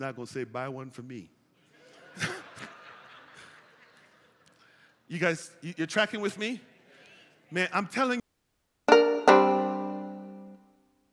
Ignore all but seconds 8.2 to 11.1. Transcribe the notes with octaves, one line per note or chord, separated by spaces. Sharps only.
D4 A#4
G3 C4 D4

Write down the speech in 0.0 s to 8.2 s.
not going to say, buy one for me. you guys, you're tracking with me? Man, I'm telling